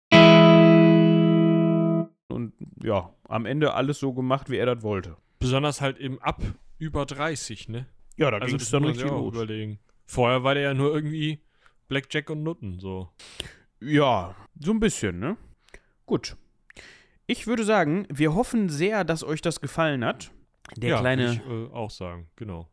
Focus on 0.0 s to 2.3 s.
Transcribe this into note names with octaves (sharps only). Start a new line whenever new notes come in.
E3 G#3 E4